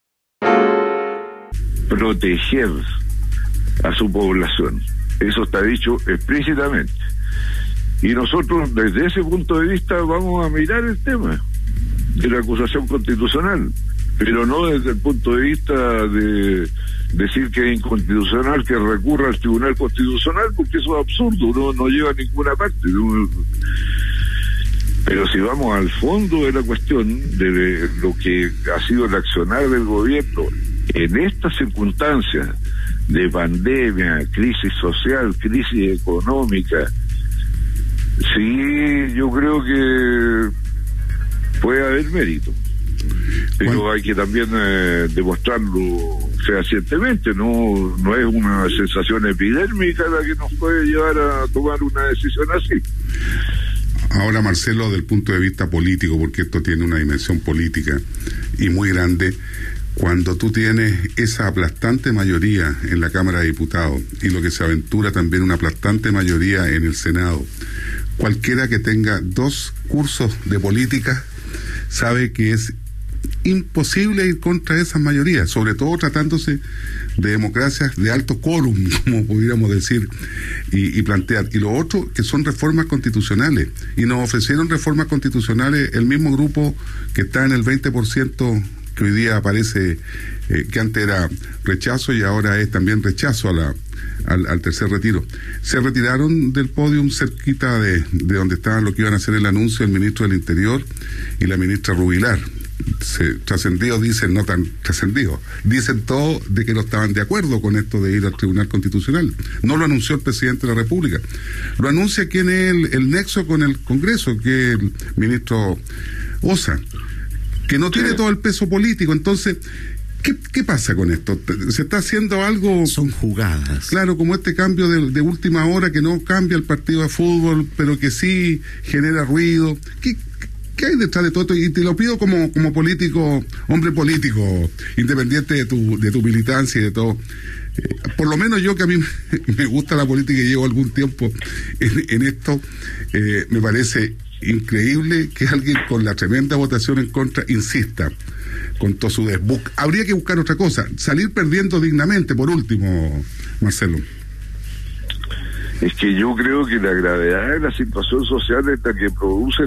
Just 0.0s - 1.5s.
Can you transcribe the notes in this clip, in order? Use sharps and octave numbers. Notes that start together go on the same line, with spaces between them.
G#3 A#3 C#4 F4 F#4 A4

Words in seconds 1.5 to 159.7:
proteger a su población. Eso está dicho explícitamente. Y nosotros desde ese punto de vista vamos a mirar el tema de la acusación constitucional, pero no desde el punto de vista de decir que es inconstitucional que recurra al Tribunal Constitucional, porque eso es absurdo, no, no lleva a ninguna parte. Pero si vamos al fondo de la cuestión de lo que ha sido el accionar del gobierno en estas circunstancias de pandemia, crisis social, crisis económica, Sí, yo creo que puede haber mérito. Pero hay que también eh, demostrarlo fehacientemente, no, no es una sensación epidérmica la que nos puede llevar a tomar una decisión así. Ahora, Marcelo, del punto de vista político, porque esto tiene una dimensión política y muy grande, cuando tú tienes esa aplastante mayoría en la Cámara de Diputados y lo que se aventura también una aplastante mayoría en el Senado, cualquiera que tenga dos cursos de política sabe que es imposible ir contra esas mayorías, sobre todo tratándose de democracias de alto quórum, como pudiéramos decir, y, plantear. Y lo otro, que son reformas constitucionales. Y nos ofrecieron reformas constitucionales el mismo grupo que está en el 20% que hoy día aparece, eh, que antes era rechazo y ahora es también rechazo a la, al, tercer retiro. Se retiraron del podium cerquita de, de donde estaban lo que iban a hacer el anuncio el ministro del Interior y la ministra Rubilar. Se, trascendidos dicen, no tan trascendidos, dicen todo de que no estaban de acuerdo con esto de ir al Tribunal Constitucional. No lo anunció el presidente de la República. Lo anuncia quien es el, el nexo con el Congreso, que es el ministro Osa que no tiene todo el peso político. Entonces, ¿Qué, ¿Qué, pasa con esto? ¿Se está haciendo algo? Son jugadas. Claro, como este cambio de, última hora que no cambia el partido de fútbol, pero que sí genera ruido. ¿Qué, ¿Qué hay detrás de todo esto? Y te lo pido como, como político, hombre político, independiente de tu, de tu militancia y de todo. Eh, por lo menos yo que a mí me gusta la política y llevo algún tiempo en, esto, eh, me parece increíble que alguien con la tremenda votación en contra insista con todo su desbook. Habría que buscar otra cosa, salir perdiendo dignamente, por último, Marcelo es que yo creo que la gravedad de la situación social es la que produce